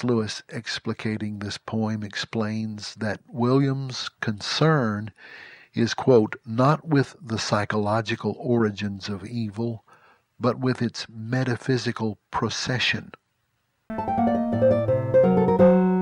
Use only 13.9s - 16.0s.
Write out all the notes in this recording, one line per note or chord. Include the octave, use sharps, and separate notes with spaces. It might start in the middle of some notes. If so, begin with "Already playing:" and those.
Already playing: A3
A5
G5
A#3 F#5
D5
D#5
A2 D5
C5
D5
C3 C5
C5
F#3 A#4
A4
A#4
F#3 C5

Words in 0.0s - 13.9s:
Lewis, explicating this poem, explains that William's concern is, quote, not with the psychological origins of evil, but with its metaphysical procession.